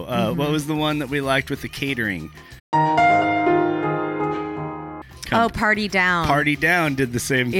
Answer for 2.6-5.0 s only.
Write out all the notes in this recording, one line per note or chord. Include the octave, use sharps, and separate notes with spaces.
D#3 A#5
F5
G#2
F5
D#3 F4
D#3 G#4
D#2 G#4
D#2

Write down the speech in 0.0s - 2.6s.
Uh, What Mhm. was the one that we liked with the catering?